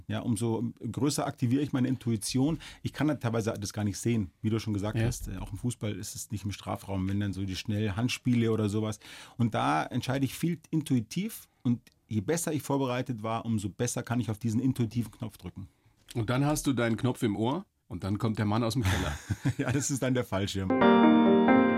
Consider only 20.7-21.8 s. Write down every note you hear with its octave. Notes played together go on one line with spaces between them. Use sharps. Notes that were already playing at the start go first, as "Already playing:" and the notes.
Already playing: C4
G3 A#3
D#4
G3
C4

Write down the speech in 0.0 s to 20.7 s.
Ja, umso größer aktiviere ich meine Intuition. Ich kann halt teilweise das gar nicht sehen, wie du schon gesagt ja. hast. Äh, auch im Fußball ist es nicht im Strafraum, wenn dann so die schnell Handspiele oder sowas. Und da entscheide ich viel intuitiv und je besser ich vorbereitet war, umso besser kann ich auf diesen intuitiven Knopf drücken. Und dann hast du deinen Knopf im Ohr? Und dann kommt der Mann aus dem Keller. ja, das ist dann der Fallschirm.